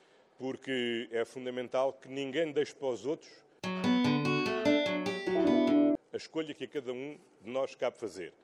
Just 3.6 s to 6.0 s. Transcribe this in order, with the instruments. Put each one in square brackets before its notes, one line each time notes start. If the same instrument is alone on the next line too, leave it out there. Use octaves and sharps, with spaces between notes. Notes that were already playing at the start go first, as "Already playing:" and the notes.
[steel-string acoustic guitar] F#3
B3
D3
F#4
A3
D4
F#3
G4
[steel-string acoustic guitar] F#3 [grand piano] F#4
[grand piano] E4
[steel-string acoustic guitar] B3 [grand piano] D4
[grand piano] E4
[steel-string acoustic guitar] D3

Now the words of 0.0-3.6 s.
Porque é fundamental que ninguém deixe para os outros